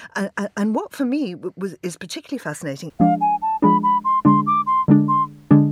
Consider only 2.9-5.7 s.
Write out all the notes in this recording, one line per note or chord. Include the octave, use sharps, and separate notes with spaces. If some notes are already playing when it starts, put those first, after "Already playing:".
F3 G#3 D4 F5
G#5
A5
F3 G#3 D4 B5
B5
C6
D3 G#3 D4 C6
D6
C6
D3 G#3 D4
C6
D3 G#3 D4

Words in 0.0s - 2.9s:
And, and what for me was is particularly fascinating